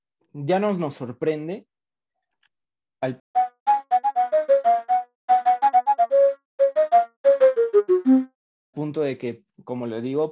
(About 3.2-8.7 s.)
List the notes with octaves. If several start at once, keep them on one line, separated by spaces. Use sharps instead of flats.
F#5
G#5
F#5
G#5
F#5
D#5
C#5
F5
F#5
F#5
F#5
G#5
F#5
G#5
F5
C#5
C#5
D#5
F5
C#5
C5
A#4
G#4
F#4
C4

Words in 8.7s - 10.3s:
punto de que, como le digo,